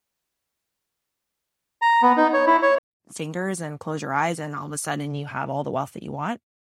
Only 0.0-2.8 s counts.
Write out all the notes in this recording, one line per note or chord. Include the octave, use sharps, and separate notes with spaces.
A#5
B3
D#4
C#5
E4
C#5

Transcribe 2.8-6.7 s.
fingers and close your eyes and all of a sudden you have all the wealth that you want?